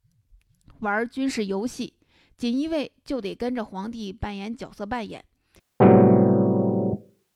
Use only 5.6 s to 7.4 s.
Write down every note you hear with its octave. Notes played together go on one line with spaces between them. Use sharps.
A2 C3 F#3 G3 B3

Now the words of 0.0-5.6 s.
玩军事游戏，锦衣卫就得跟着皇帝扮演角色扮演。